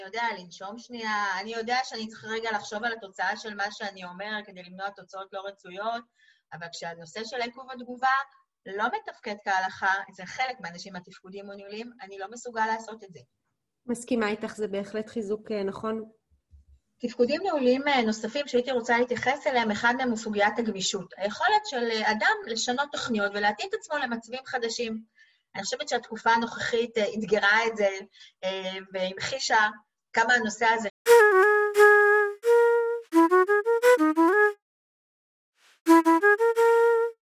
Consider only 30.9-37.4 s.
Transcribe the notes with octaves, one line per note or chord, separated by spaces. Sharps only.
A#4
G#4
F#4
G#4
G#4
A#4
E4
F#4
G#4
A#4
B4
D#4
E4
F#4
G#4
E4
E4
G#4
A#4
A#4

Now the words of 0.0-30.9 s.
יודע לנשום שנייה, אני יודע שאני צריך רגע לחשוב על התוצאה של מה שאני אומר כדי למנוע תוצאות לא רצויות, אבל כשהנושא של עיכוב התגובה לא מתפקד כהלכה, אצל חלק מהאנשים מהתפקודים הניהולים, אני לא מסוגל לעשות את זה. מסכימה איתך, זה בהחלט חיזוק אה, נכון. תפקודים ניהוליים אה, נוספים שהייתי רוצה להתייחס אליהם, אחד מהם הוא סוגיית הגמישות. היכולת של אה, אדם לשנות תוכניות ולהתאים את עצמו למצבים חדשים. אני חושבת שהתקופה הנוכחית אתגרה את זה והמחישה כמה הנושא הזה